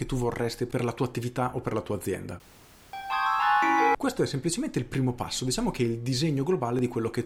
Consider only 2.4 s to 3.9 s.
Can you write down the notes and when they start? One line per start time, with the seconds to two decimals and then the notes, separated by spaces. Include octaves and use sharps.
2.93 G5
3.10 A5 C6 C#6 D#6 G6 G#6
3.26 E6
3.39 G#5 A#5 C6 C#6 F#6 A6
3.62 C#4 E4 B6 C#7 D7
3.78 A4 A#4 G5 G#5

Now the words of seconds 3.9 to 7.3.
Questo è semplicemente il primo passo, diciamo che è il disegno globale di quello che